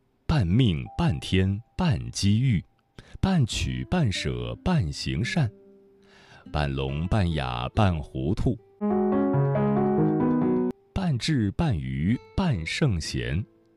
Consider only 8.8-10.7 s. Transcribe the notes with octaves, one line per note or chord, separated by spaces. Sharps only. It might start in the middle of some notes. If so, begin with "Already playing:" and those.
Already playing: G#3
F#4
C#4
C#3
G#3
F#4
D#3
B3
F#3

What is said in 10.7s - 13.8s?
半智半愚半圣贤，